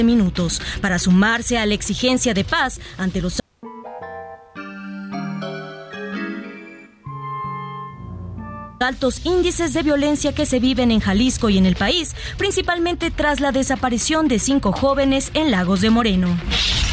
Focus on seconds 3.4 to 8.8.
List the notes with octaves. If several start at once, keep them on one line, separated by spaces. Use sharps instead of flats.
A#3 A4 B5
B4 D#5 F5 G5 G#5 A#5
F2 A#4 E5 G5 C6 A6
G3 D4 F6 G6 E7
D#3 G3 C#4 F5 D7
G4 C#5 E5 E6 F#6
G3 G#4 G#6 A#6
G#3 A#3 C#4 E4
D7
C#3 G#4 A4 C6
C#3 F#3
A#1 F#2
A3 D4 A5 D6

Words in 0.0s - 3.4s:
minutos para sumarse a la exigencia de paz ante los